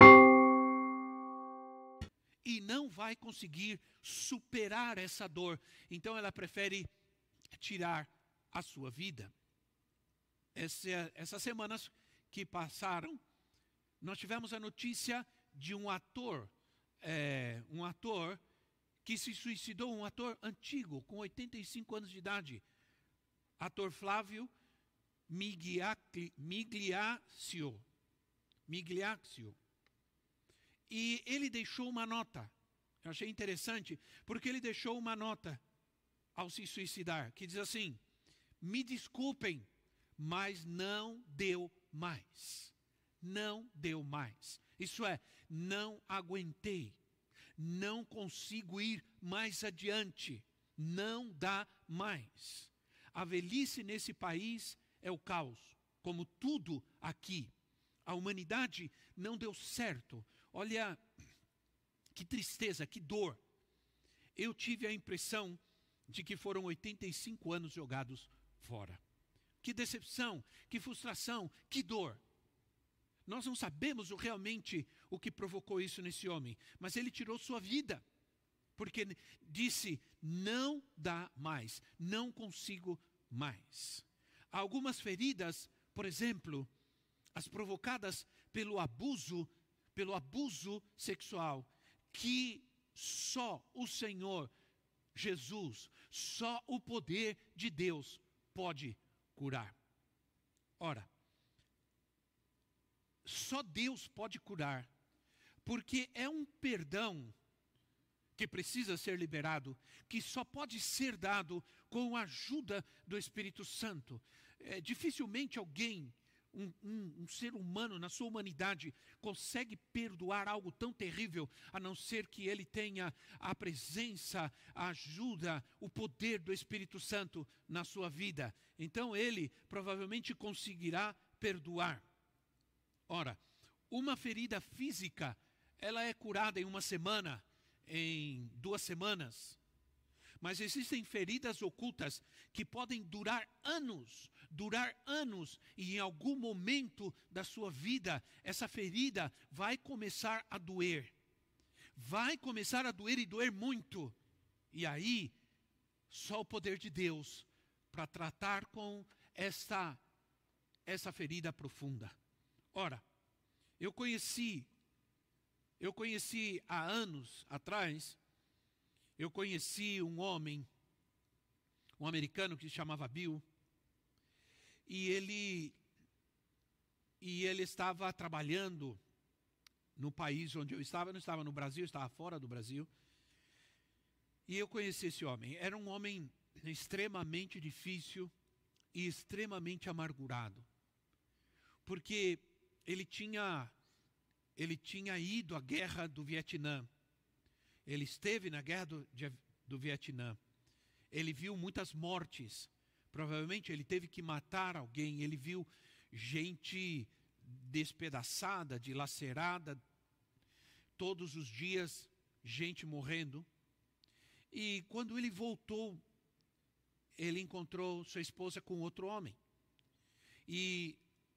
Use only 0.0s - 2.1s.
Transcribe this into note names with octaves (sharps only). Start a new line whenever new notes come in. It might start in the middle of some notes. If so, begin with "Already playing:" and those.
C4 G4 C#6 C7